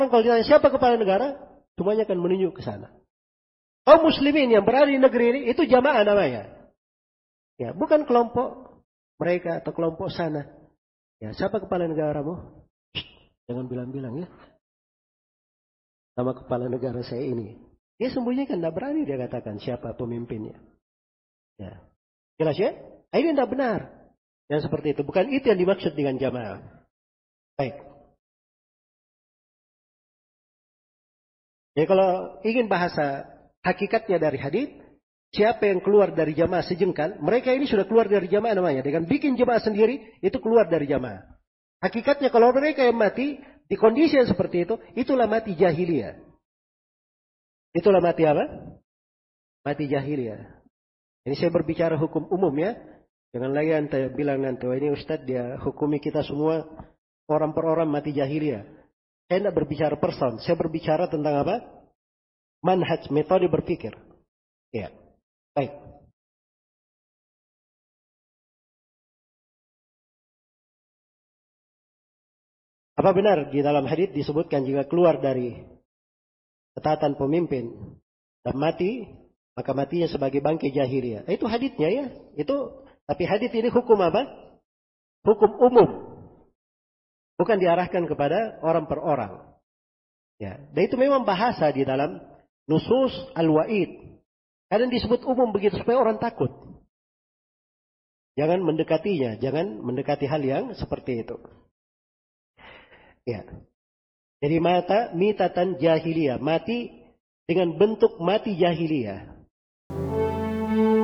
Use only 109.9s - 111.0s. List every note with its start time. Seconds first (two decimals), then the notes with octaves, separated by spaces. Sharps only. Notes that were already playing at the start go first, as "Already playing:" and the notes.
Already playing: F2 C#3 E3 G3
110.08 A3 A4
110.66 A3 A4